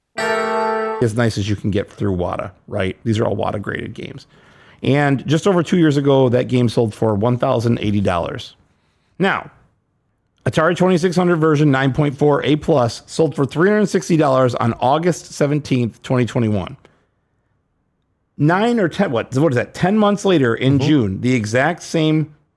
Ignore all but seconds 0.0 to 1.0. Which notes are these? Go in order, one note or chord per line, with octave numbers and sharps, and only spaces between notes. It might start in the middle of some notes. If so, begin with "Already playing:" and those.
A3 G4 A4 A#4 E5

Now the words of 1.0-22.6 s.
as nice as you can get through WATA, right? These are all WATA graded games. And just over two years ago, that game sold for $1,080. Now, Atari 2600 version 9.4 A plus sold for $360 on August 17th, 2021. Nine or 10, what, what is that? 10 months later in June, the exact same